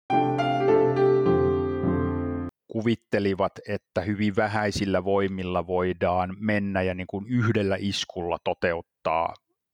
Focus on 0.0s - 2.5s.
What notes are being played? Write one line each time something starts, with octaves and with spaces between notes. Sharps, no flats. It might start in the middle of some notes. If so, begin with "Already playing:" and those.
C3 F3 A3 D4 G5
F5
G4
C3 F3 A3 D4 A4
G4
F2 D3 F3 A3 C4 G4
F2 D3 F3 A3 C4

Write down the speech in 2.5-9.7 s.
kuvittelivat, että hyvin vähäisillä voimilla voidaan mennä ja niin kuin yhdellä iskulla toteuttaa